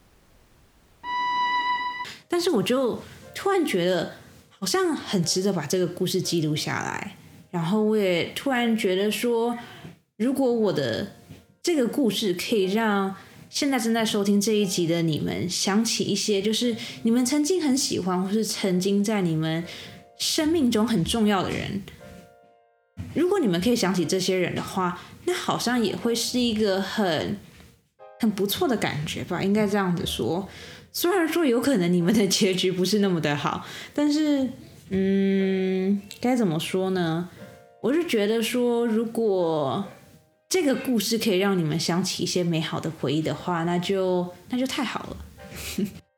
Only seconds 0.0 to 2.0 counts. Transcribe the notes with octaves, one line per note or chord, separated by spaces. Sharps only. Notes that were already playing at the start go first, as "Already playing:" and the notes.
B5